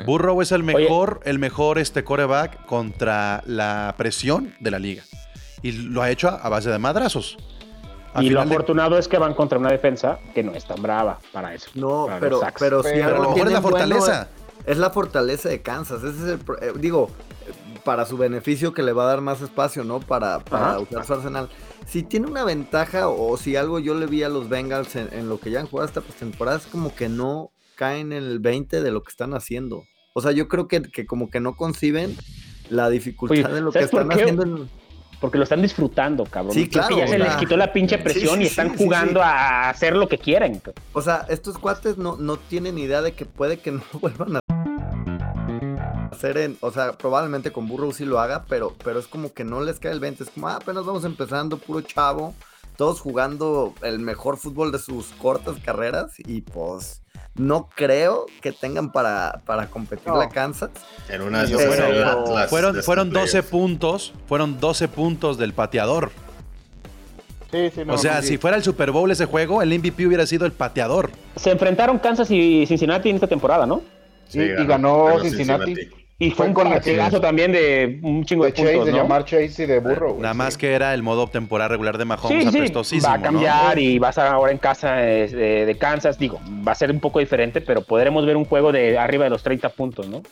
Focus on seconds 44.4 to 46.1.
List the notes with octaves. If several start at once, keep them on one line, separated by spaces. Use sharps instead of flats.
E3
D4
F1
A#1
F2
F#1
A1
A#2
C#3
D1
A1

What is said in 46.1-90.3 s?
hacer en. O sea, probablemente con Burrow sí lo haga, pero, pero es como que no les cae el 20. Es como, ah, apenas vamos empezando, puro chavo. Todos jugando el mejor fútbol de sus cortas carreras. Y pues no creo que tengan para, para competir No. la Kansas. En una de Fueron, este fueron 12 playoff. puntos, fueron 12 puntos del pateador. Sí, sí, no, o sea, sí. si fuera el Super Bowl ese juego, el MVP hubiera sido el pateador. Se enfrentaron Kansas y Cincinnati en esta temporada, ¿no? Sí, y ganó ganó Cincinnati. Y fue Fue un con también de un chingo de, De Chase, puntos, de llamar Chase y de Burrow. güey, Nada sí. más que era el modo temporada regular de Mahomes Sí, sí, va a ¿no? cambiar y vas a ahora en casa eh, de, de Kansas. Digo, va a ser un poco diferente, pero podremos ver un juego de arriba de los 30 puntos, ¿no?